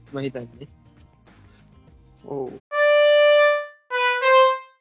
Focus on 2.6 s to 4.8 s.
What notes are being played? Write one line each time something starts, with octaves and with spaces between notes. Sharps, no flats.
D5
B4
C5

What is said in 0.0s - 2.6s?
මහිතන්නේ ඕ